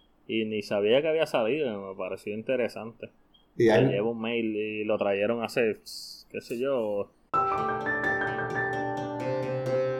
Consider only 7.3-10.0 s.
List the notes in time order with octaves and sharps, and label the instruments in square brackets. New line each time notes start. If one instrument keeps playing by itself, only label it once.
[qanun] G4 [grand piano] E6
[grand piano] D6
[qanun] A3
[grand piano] G6
[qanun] D4
[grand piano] A6
[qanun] G4 [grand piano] A6
[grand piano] G6
[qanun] A3
[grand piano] G6
[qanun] G4
[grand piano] A6
[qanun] D4
D4
C3
C3
C3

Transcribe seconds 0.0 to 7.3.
y ni sabía que había salido, me pareció interesante. Y hay, llevo un mail y lo trajeron hace, qué sé yo,